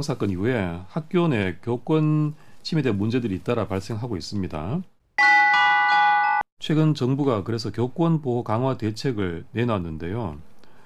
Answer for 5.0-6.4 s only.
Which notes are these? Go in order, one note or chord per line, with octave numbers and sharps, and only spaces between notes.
G#5 C#6 F#6 B6
G#5 B5 D6 F#6
G#5 D6 F#6
A5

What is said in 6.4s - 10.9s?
최근 정부가 그래서 교권 보호 강화 대책을 내놨는데요.